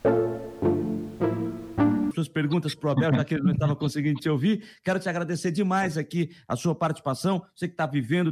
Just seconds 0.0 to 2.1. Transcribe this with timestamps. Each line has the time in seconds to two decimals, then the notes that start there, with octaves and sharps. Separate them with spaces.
0.05 A#2 A3 C#4 F4 A4
0.62 G2 D3 F3 A3
1.20 A2 F3 A#3 E4
1.78 A2 G3 A#3 D4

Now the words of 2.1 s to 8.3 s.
suas perguntas para o Abel, já que ele não estava conseguindo te ouvir. Quero te agradecer demais aqui a sua participação. Você que está vivendo